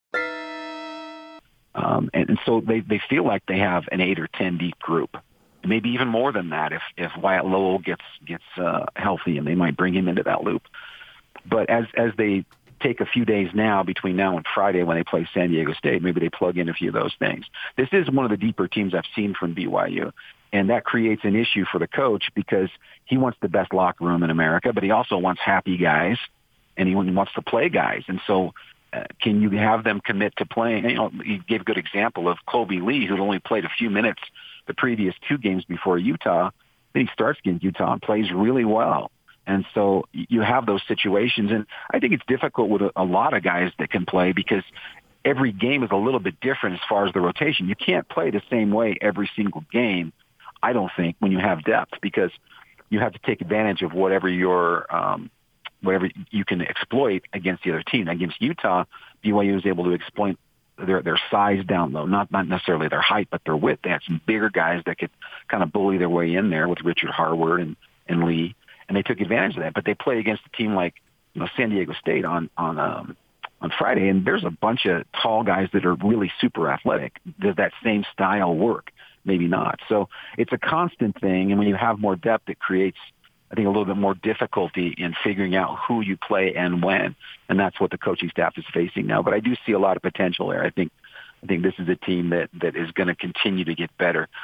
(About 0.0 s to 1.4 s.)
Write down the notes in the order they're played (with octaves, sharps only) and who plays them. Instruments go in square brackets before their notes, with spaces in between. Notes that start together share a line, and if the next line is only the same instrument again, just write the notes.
[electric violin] D#4 E5 [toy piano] B4 [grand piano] A6 B6 C7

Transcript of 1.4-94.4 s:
Um, and, and so they, they feel like they have an eight or ten deep group, maybe even more than that if if Wyatt Lowell gets gets uh, healthy, and they might bring him into that loop. But as as they take a few days now between now and Friday when they play San Diego State. Maybe they plug in a few of those things. This is one of the deeper teams I've seen from BYU. And that creates an issue for the coach because he wants the best locker room in America, but he also wants happy guys and he wants to play guys. And so uh, can you have them commit to playing? You know, he gave a good example of Kolby Lee, who'd only played a few minutes the previous two games before Utah. Then he starts against Utah and plays really well. And so you have those situations. And I think it's difficult with a, a lot of guys that can play because every game is a little bit different as far as the rotation. You can't play the same way every single game, I don't think, when you have depth because you have to take advantage of whatever your um, whatever you can exploit against the other team. Against Utah, BYU was able to exploit their their size down low, not not necessarily their height, but their width. They had some bigger guys that could kind of bully their way in there with Richard Harward and and Lee and they took advantage of that. But they play against a team like you know San Diego State on on um, on Friday, and there's a bunch of tall guys that are really super athletic. Does that same style work? Maybe not. So it's a constant thing, and when you have more depth, it creates. I think a little bit more difficulty in figuring out who you play and when, and that's what the coaching staff is facing now. But I do see a lot of potential there. I think I think this is a team that that is going to continue to get better.